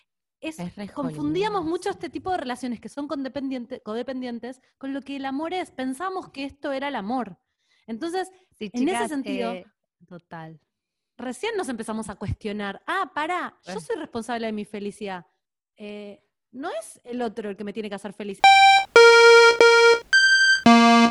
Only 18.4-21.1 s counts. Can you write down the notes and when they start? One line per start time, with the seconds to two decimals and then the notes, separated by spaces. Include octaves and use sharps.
18.44 G5
18.96 A#4
19.61 A#4
20.13 G6
20.66 A#3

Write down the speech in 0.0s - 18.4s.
Es, Es re confundíamos mucho este tipo de relaciones que son codependientes con lo que el amor es. Pensamos que esto era el amor. Entonces, Sí, en ese sentido- eh, total. recién nos empezamos a cuestionar, ah, pará, yo soy responsable de mi felicidad. Eh, no es el otro el que me tiene que hacer feliz.